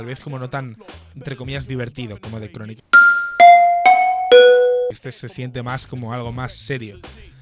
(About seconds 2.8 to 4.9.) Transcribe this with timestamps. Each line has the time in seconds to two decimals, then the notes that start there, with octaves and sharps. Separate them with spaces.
2.93 F6
3.40 F5
3.86 F#5
4.32 B4